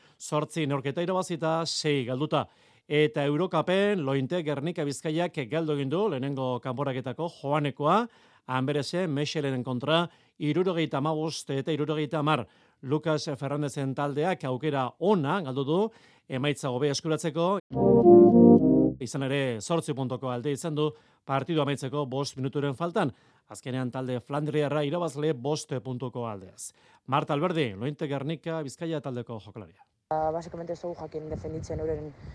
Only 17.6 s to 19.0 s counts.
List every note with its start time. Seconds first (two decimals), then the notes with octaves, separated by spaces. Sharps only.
17.73 D2 C3 G3 A#3
18.01 A#1 A2 G3 D4 F4
18.29 G2 F3 A#3
18.57 C2 C3 D#3